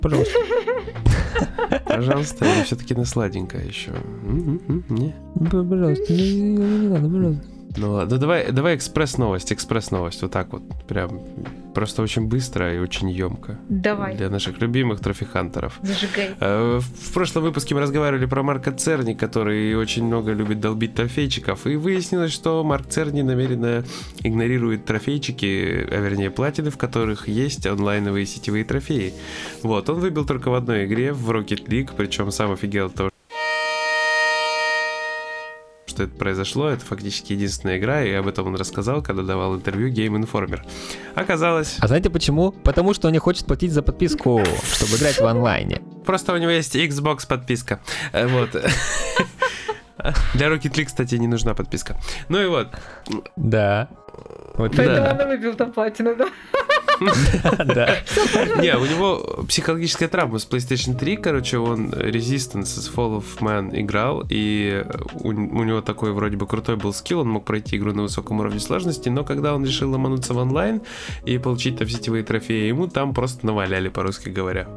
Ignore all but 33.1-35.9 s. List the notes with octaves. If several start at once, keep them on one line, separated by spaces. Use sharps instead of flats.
A#4 D#5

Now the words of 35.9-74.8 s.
что это произошло. Это фактически единственная игра, и об этом он рассказал, когда давал интервью Game Informer. Оказалось... А знаете почему? Потому что он не хочет платить за подписку чтобы играть в онлайне. Просто у него есть Xbox подписка. Э, вот. Для Rocket League, кстати, не нужна подписка. Ну и вот. Да. Вот Поэтому да. он выбил там платину, да? Да. Не, у него психологическая травма с PlayStation 3, короче, он Resistance с Fall of Man играл, и у, него такой вроде бы крутой был скилл, он мог пройти игру на высоком уровне сложности, но когда он решил ломануться в онлайн и получить там сетевые трофеи, ему там просто наваляли, по-русски говоря.